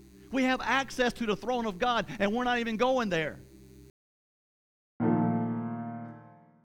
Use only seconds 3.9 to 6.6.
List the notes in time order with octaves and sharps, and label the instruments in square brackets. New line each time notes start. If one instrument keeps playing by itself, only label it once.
[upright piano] A#2 D#3 F3 A3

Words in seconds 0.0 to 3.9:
We have access to the throne of God, and we're not even going there.